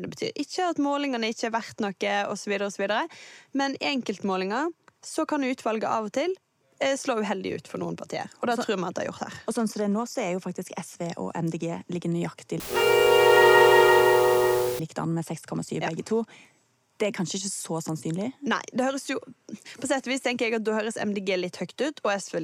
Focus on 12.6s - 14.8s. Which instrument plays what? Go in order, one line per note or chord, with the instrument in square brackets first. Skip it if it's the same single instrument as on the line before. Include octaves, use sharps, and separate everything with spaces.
[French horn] B2 [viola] G#4 A#4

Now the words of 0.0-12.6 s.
Det betyr ikke at målingene ikke er verdt noe, osv., osv. Men i enkeltmålinger så kan utvalget av og til eh, slå uheldig ut for noen partier. Og det tror vi at det har gjort her. Og sånn som det er nå, så er jo faktisk SV og MDG ligger nøyaktig